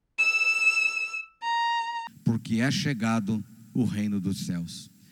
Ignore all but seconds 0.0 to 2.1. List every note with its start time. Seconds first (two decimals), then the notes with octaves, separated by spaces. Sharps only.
0.18 E6 E7
1.43 A#5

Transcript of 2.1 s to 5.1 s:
porque é chegado o reino dos céus.